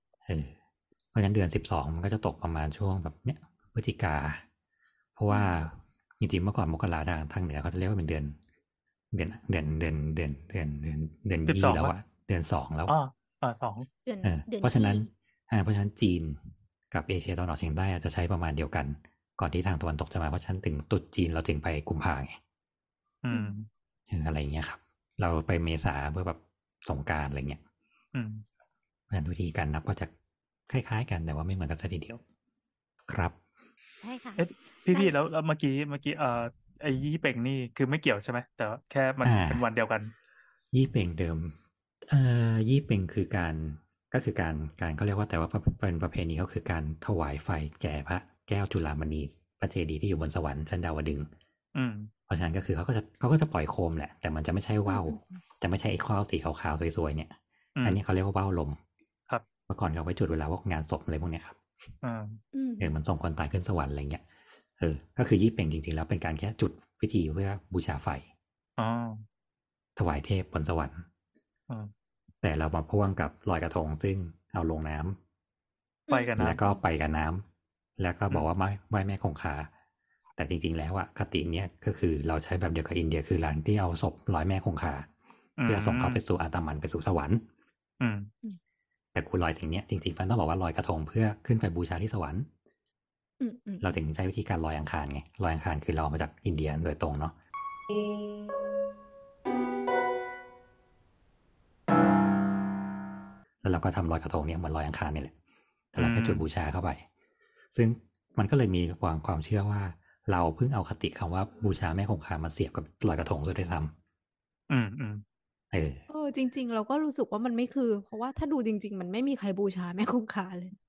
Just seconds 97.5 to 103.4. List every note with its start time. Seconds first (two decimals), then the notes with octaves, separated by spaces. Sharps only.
97.54 C#6
97.89 G#3
98.49 C#5
99.45 B3 G4
99.87 F#4 B4
101.88 C2 G2 G#5 E6